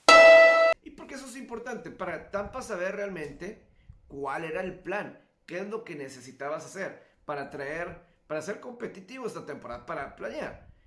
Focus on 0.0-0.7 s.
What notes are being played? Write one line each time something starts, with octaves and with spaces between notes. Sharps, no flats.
E5